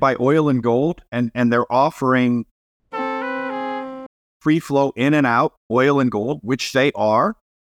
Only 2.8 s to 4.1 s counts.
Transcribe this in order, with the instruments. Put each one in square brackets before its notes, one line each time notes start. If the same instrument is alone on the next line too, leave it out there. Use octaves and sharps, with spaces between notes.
[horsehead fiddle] C4 [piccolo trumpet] A4
[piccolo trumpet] B4
G#4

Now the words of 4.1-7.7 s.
free flow in and out oil and gold, which they are,